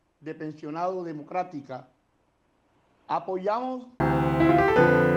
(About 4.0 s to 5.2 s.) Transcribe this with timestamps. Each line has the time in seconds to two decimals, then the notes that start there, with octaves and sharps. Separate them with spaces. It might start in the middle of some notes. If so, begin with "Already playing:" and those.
Already playing: D2 C3 E3 C5
4.40 E4
4.49 F4
4.58 G4
4.68 A4
4.76 F2 D3 F3 B4